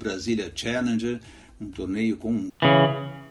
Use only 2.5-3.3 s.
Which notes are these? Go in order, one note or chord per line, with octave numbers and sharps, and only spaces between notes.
C#3 E3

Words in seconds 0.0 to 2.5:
Brasília Challenger um torneio com